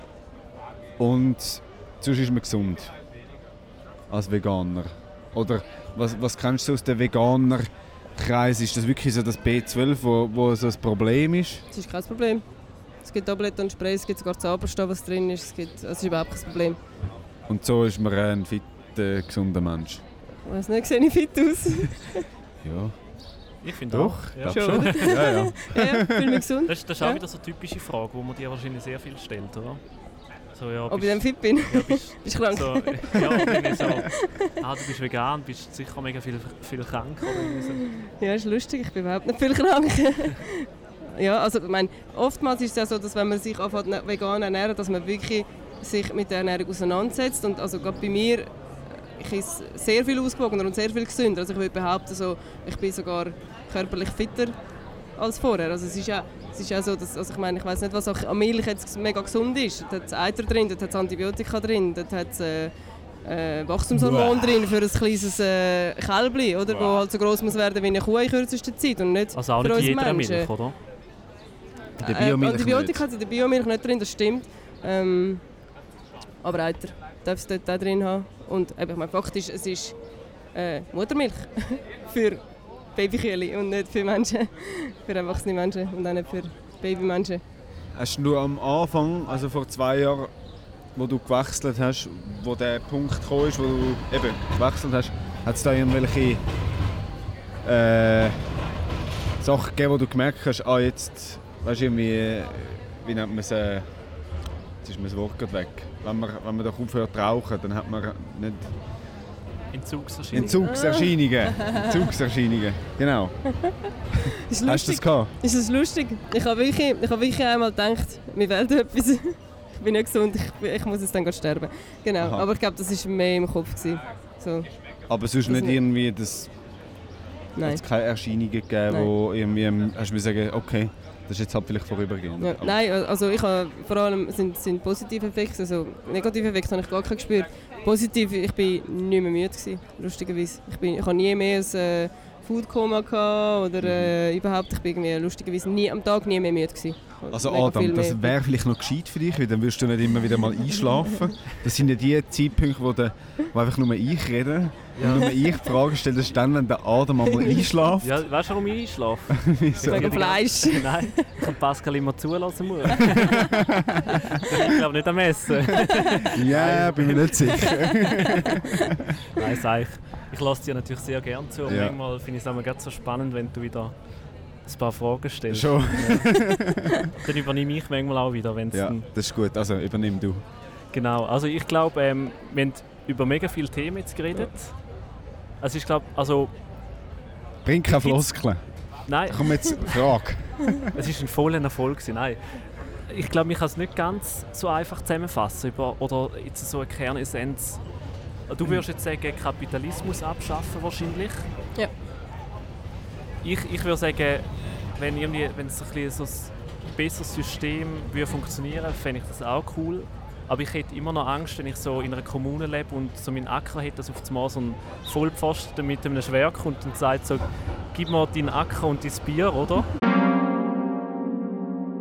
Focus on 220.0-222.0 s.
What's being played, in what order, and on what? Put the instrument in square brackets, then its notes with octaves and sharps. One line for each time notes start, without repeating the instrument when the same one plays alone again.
[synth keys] F#3 G3 A#3 C4 C#4